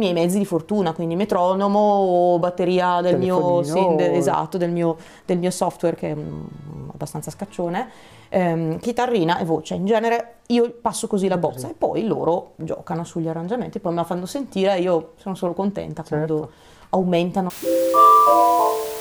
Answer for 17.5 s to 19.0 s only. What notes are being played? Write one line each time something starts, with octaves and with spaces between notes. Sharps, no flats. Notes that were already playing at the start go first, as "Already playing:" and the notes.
E4 G4 C5
A4 E5 B5 D6
E4 B4 D5 F5 B5
A4 E5 A5 C6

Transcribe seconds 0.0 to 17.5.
miei mezzi di fortuna, quindi metronomo batteria del mio, sì, de, esatto, del mio, del mio, software che è um, abbastanza scaccione, ehm, chitarrina e voce. In genere io passo così la bozza e poi loro giocano sugli arrangiamenti, poi me la fanno sentire e io sono solo contenta certo. quando aumentano